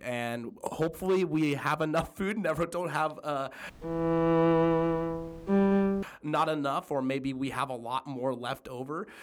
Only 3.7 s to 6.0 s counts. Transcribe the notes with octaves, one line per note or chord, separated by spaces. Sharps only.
E3
G3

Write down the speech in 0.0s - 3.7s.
And hopefully we have enough food. Never don't have uh,